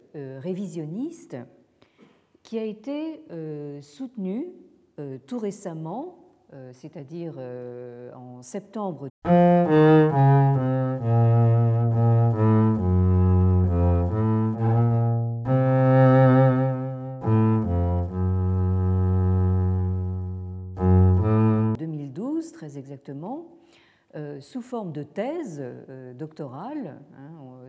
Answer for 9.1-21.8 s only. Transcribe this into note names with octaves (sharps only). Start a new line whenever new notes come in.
F3
D#3
C#3
C3
A#2
A#2
A2
F#2
F2
A2
A#2
C3
A2
F2
F#2
F#2
A2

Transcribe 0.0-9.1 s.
euh, révisionniste qui a été euh, soutenue tout récemment, c'est-à-dire en septembre